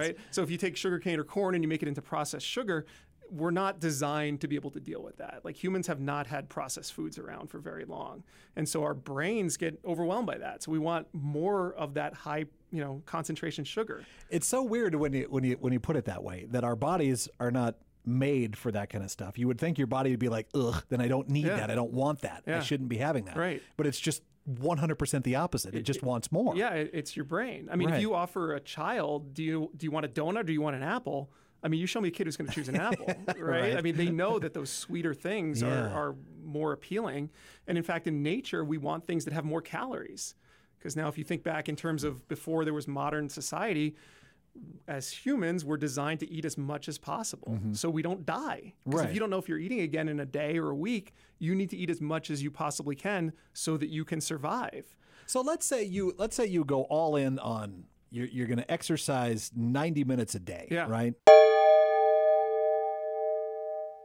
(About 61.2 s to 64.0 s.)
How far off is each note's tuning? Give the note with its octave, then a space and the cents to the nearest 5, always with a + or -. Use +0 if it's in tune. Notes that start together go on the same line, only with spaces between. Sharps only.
A4 +0 D#5 +0 G5 +0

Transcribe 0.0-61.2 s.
right? So if you take sugar cane or corn and you make it into processed sugar, we're not designed to be able to deal with that. Like humans have not had processed foods around for very long, and so our brains get overwhelmed by that. So we want more of that high, you know, concentration sugar. It's so weird when you when you when you put it that way that our bodies are not made for that kind of stuff. You would think your body would be like, ugh, then I don't need Yeah. that. I don't want that. I shouldn't be having that. Right. But it's just 100% the opposite. It, just wants more. Yeah, it- it's your brain. I mean, Right. if you offer a child, do you do you want a donut or do you want an apple? I mean, you show me a kid who's going to choose an apple, right? Right. I mean, they know that those sweeter things Yeah. are, are more appealing. And in fact, in nature, we want things that have more calories. Because now, if you think back in terms of before there was modern society, as humans, we're designed to eat as much as possible mm-hmm. so we don't die. Because Right. if you don't know if you're eating again in a day or a week, you need to eat as much as you possibly can so that you can survive. So let's say you let's say you go all in on you're, you're going to exercise 90 minutes a day, Yeah, right?